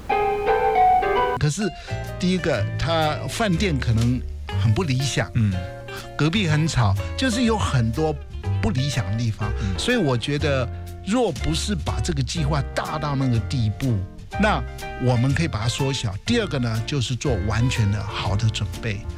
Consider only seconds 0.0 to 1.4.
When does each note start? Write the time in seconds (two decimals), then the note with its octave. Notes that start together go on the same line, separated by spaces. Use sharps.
0.09 G#4 C5 G5 G#5
0.46 A4 B4 C5 G5
0.75 F#5
1.02 F4 G4 G#4 D5
1.16 B4 B5